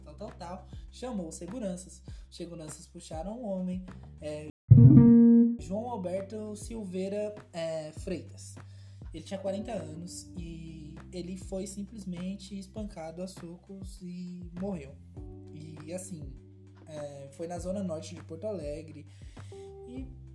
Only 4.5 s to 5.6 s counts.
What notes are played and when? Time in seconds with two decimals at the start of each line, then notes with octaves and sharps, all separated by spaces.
4.71 B2
4.77 A#3
4.84 C3
4.90 D4
4.97 A#3